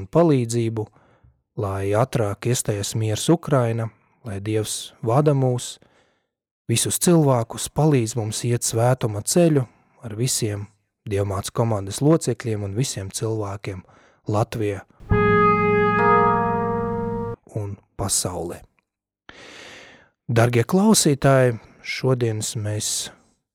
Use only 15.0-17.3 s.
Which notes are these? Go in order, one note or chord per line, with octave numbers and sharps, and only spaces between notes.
A2 F3 G3 G#4
A#3